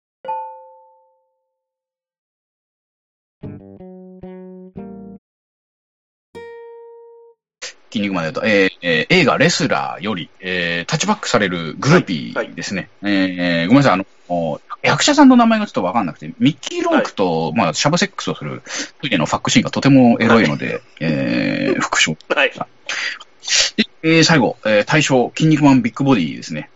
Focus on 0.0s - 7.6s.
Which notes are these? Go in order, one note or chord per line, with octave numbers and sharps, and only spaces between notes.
C5 A5
G2 A#2 D3 G#3
G2
F#3
F#3
A1 G3 A#3
A#4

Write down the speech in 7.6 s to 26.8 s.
筋肉まで言うと、えーえー映画レスラーより、えータッチバックされるグルーピーですね。えーごめんなさい、あの、お役者さんの名前がちょっとわかんなくて、ミッキー・ロークと、まあ、シャブセックスをする時のファックシーンがとてもエロいので、えー副賞。はい。で、えー最後、えー大賞、筋肉マンビッグボディですね。